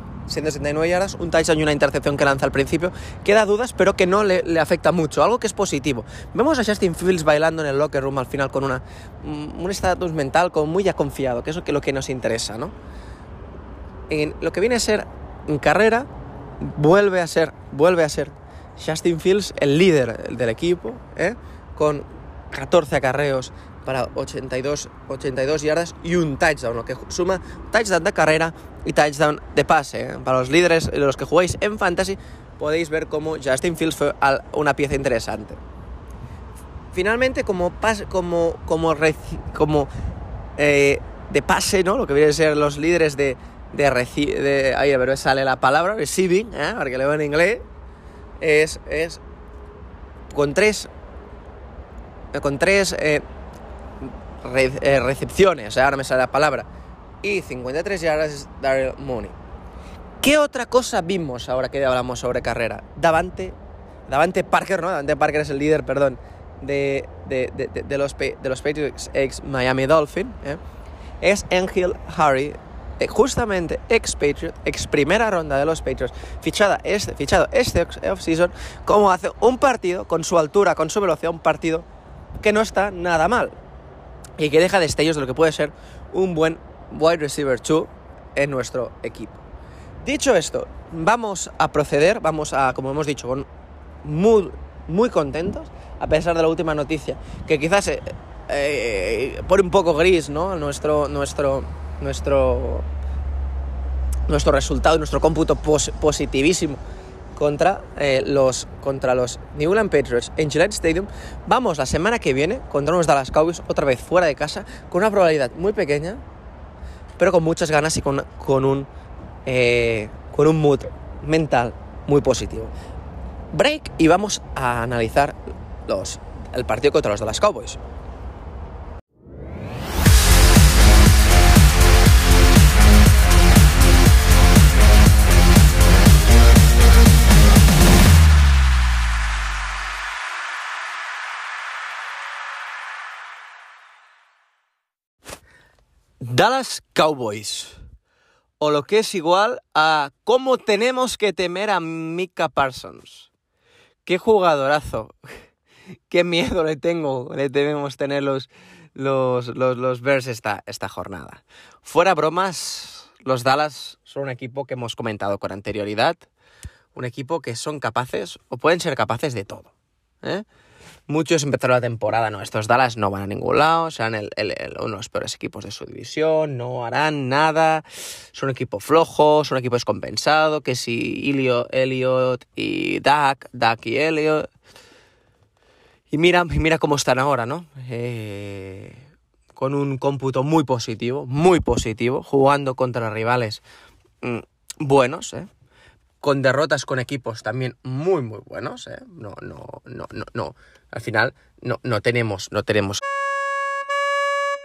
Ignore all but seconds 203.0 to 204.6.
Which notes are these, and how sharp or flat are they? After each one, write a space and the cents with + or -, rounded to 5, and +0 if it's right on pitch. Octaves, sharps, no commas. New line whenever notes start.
C#5 +5
C#5 +35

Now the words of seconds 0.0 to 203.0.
169 yardas, un touchdown y una intercepción que lanza al principio. Queda dudas, pero que no le, afecta mucho, algo que es positivo. Vemos a Justin Fields bailando en el locker room al final con una, mm, un estatus mental como muy ya confiado, que es lo que, lo que nos interesa, ¿no? En lo que viene a ser en carrera, vuelve a ser, vuelve a ser Justin Fields el líder del equipo, ¿eh? con 14 acarreos para 82, 82 yardas y un touchdown, lo que suma touchdown de carrera y touchdown de pase. ¿eh? Para los líderes, los que jugáis en Fantasy, podéis ver cómo Justin Fields fue una pieza interesante. Finalmente, como, pase, como, como, como eh, de pase, ¿no? lo que vienen a ser los líderes de, de, de ahí pero sale la palabra, receiving, ¿eh? para que leo en inglés, es, es con tres, con tres eh, recepciones, ahora me sale la palabra, y 53 yardas Daryl Mooney. ¿Qué otra cosa vimos ahora que hablamos sobre carrera? Davante, Davante Parker, ¿no? Parker es el líder, perdón, de, de, de, los, de los Patriots ex Miami Dolphin. ¿eh? Es Angel Harry, eh, justamente ex Patriot, ex primera ronda de los Patriots, fichada este, fichado este off-season, como hace un partido con su altura, con su velocidad, un partido que no está nada mal y que deja destellos de lo que puede ser un buen wide receiver 2 en nuestro equipo. Dicho esto, vamos a proceder, vamos a, como hemos dicho, muy, muy contentos, a pesar de la última noticia, que quizás eh, eh, pone un poco gris ¿no? nuestro, nuestro, nuestro, nuestro resultado, nuestro cómputo positivísimo contra, eh, los, contra los New England Patriots en Gillette Stadium. Vamos la semana que viene contra unos Dallas Cowboys, otra vez fuera de casa, con una probabilidad muy pequeña, pero con muchas ganas y con, con un, eh, con un mood mental muy positivo. Break y vamos a analizar los, el partido contra los Dallas Cowboys. Dallas Cowboys. O lo que es igual a cómo tenemos que temer a Mika Parsons. Qué jugadorazo. Qué miedo le tengo, le debemos tener los, los, los, Bears esta, esta jornada. Fuera bromas, los Dallas son un equipo que hemos comentado con anterioridad. Un equipo que son capaces, o pueden ser capaces de todo. ¿eh? Muchos empezaron la temporada, no, estos Dallas no van a ningún lado, serán el, uno de los peores equipos de su división, no harán nada, son un equipo flojo, son un equipo descompensado, que si Elliot, Elliot y Dak, Dak y Elliot. Y mira, mira cómo están ahora, ¿no? Eh, con un cómputo muy positivo, muy positivo, jugando contra rivales mm, buenos, ¿eh? Con derrotas con equipos también muy muy buenos, ¿eh? no, no, no, no, no, al final no, no tenemos, no tenemos